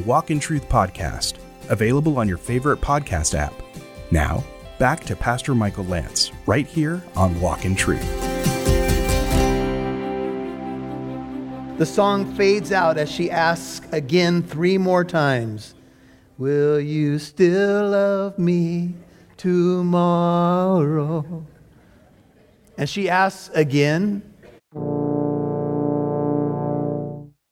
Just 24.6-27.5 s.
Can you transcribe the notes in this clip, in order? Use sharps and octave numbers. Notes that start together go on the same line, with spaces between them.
A#1 D3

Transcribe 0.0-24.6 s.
Walk in Truth podcast, available on your favorite podcast app. Now, back to Pastor Michael Lance, right here on Walk in Truth. The song fades out as she asks again three more times Will you still love me tomorrow? And she asks again